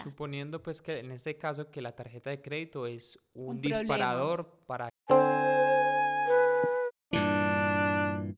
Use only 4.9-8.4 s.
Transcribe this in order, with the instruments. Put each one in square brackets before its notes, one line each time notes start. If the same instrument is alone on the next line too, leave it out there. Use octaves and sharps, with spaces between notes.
[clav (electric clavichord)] D3 C4 [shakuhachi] C5 [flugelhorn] G#5
[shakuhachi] B4
[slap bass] G2 A#2 E3 [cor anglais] D4